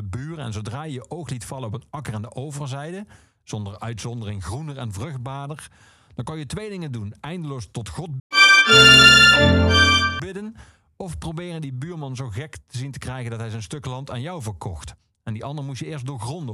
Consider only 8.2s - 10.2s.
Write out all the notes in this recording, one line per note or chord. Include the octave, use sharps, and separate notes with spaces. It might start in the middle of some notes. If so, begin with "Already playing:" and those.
D6 G6
C2 C3 A3 F6 A6
F2 C3 A3 D4
D6 G6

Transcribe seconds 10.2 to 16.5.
bidden, of proberen die buurman zo gek te zien te krijgen dat hij zijn stuk land aan jou verkocht. En die ander moest je eerst doorgronden